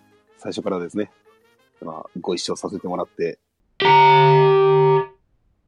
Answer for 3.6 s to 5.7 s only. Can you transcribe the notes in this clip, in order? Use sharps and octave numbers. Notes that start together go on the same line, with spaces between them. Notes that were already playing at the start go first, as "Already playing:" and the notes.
G4 A#5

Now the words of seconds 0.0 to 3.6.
最初からですね、まあ、ご一緒させてもらって、